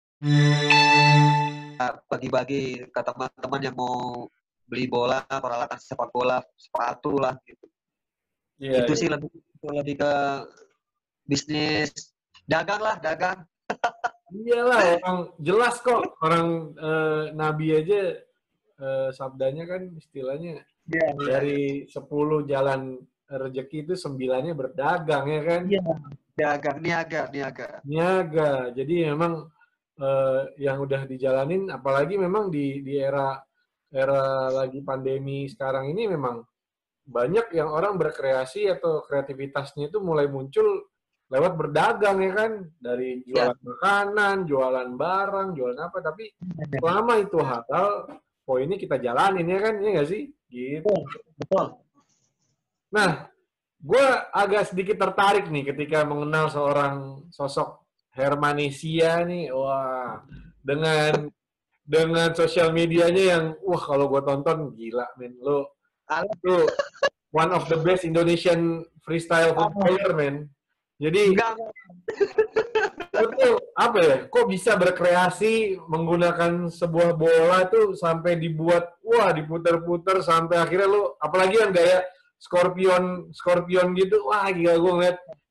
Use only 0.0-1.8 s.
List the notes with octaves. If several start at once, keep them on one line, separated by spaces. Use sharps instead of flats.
D3 A6 B6
A5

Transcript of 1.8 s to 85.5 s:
bagi-bagi ke teman-teman yang mau beli bola peralatan sepak bola sepatu lah gitu. Yeah, itu yeah. sih lebih lebih ke bisnis dagang lah dagang iyalah orang jelas kok orang uh, nabi aja uh, sabdanya kan istilahnya yeah, dari sepuluh jalan rezeki itu sembilannya berdagang ya kan? Iya. Dagang, niaga, niaga. Niaga. Jadi memang eh, yang udah dijalanin, apalagi memang di di era era lagi pandemi sekarang ini memang banyak yang orang berkreasi atau kreativitasnya itu mulai muncul lewat berdagang ya kan? Dari jualan makanan, jualan barang, jualan apa. Tapi selama itu halal, poinnya kita jalanin ya kan, ya nggak sih? Gitu. Betul. Nah, gue agak sedikit tertarik nih ketika mengenal seorang sosok Hermanisia nih, wah dengan dengan sosial medianya yang wah kalau gue tonton gila men. Lo lo one of the best Indonesian freestyle player men jadi Enggak, itu apa ya? Kok bisa berkreasi menggunakan sebuah bola tuh sampai dibuat wah diputer-puter sampai akhirnya lu apalagi yang gaya scorpion scorpion gitu wah gila gue ngeliat